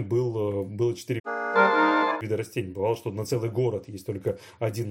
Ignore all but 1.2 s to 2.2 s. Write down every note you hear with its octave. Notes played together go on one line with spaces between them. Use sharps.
A#3 D4 G#4
G3 A#4 C5 A5
D#4 A#4
E4 D5 G#5